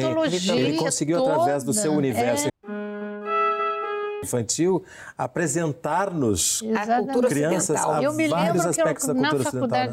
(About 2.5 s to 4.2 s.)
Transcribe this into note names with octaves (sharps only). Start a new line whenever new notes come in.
G#3
G#4 E5
G#4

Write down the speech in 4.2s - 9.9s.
infantil, apresentar-nos a cultura crianças a eu me vários aspectos eu, da cultura Na faculdade né?